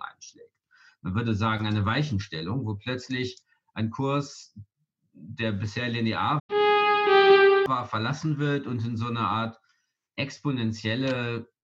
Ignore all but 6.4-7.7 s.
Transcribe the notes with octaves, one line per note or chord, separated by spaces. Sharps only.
G#4
G4